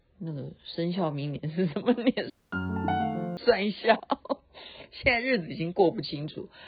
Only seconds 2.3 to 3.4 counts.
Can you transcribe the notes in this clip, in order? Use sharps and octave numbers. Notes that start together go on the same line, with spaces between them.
F#2 F6
A3
A5
D#3 F#5
A3 F5
F3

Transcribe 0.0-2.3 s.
那个生肖明年是什么年？